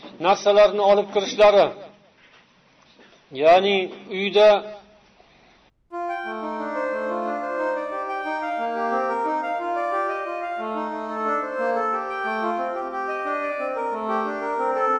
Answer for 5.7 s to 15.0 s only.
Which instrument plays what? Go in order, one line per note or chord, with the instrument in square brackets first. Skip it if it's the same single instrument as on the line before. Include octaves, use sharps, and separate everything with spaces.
[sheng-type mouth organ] F4
G5
A3
D#4
D4
C5
A3
F4
D4
C5
D#4
D5
G4
G5
D#4
F5
A#3
G4
C4
A#4
D#4
F5
F4
D5
G4
D#5
F4
F5
A3
D#4
A3
A4
D4
C5
A#3
A4
G4
G5
A3
F4
C4
G4
G4
D#5
D4
D5
C4
A#4
A3
G4
D4
A#4
C4
A4